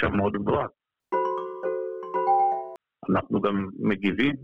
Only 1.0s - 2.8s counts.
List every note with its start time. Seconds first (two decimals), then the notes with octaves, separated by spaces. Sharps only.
1.12 F#4 A4 C5 B5
1.25 C6
1.38 D6
1.63 F#4 A4 C5
2.03 C6
2.14 F#4 A4 C5 B5
2.27 G5
2.39 G5
2.52 E5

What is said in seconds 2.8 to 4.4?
אנחנו גם מגיבים